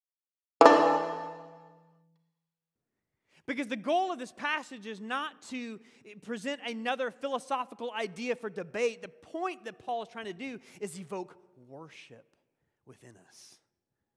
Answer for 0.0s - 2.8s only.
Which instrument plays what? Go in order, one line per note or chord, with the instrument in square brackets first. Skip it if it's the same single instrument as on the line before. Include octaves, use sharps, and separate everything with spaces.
[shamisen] E3 D4